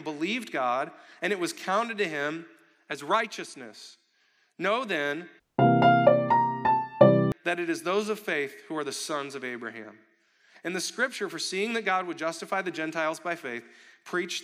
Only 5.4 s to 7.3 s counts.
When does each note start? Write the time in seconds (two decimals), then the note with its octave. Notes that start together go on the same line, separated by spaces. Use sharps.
5.58 C3 E3 A#3 F5
5.82 F5
6.07 D5
6.30 A#5
6.65 A5
7.01 C3 E3 G3 D5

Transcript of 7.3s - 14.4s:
that it is those of faith who are the sons of Abraham. And the scripture, foreseeing that God would justify the Gentiles by faith, preached